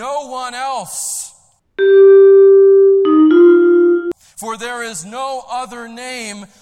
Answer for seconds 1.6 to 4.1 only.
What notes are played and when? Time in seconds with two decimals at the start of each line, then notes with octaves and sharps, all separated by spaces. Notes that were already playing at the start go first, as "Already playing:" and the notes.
1.79 G4
3.05 D#4
3.31 F4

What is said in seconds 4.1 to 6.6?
For there is no other name